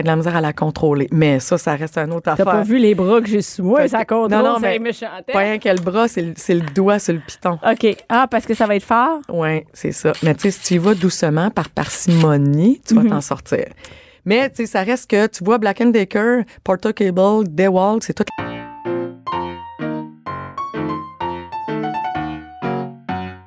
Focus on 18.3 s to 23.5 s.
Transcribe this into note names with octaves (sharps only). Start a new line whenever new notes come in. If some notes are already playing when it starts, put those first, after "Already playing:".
Already playing: A5
A#1
A#2 F3 C4
C6
F2 A#5
D#3 A#3 D#4
F#1 C6
C#6
F2 D#3 A3
C6
F2 A#5
A5
D#3 A3
F#5
A5
F#5
D#2 F#5
C#3 F#3 A#3
F#2 F#5